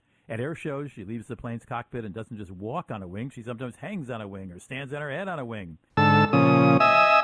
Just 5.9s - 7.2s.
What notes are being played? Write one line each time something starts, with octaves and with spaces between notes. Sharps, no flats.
G#2 D3 A4 A5 E6
A#2 C#3 F3 C#4 D#6
D#5 E5 G#5 D#6 E6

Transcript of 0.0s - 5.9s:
At air shows, she leaves the plane's cockpit and doesn't just walk on a wing. She sometimes hangs on a wing or stands on her head on a wing.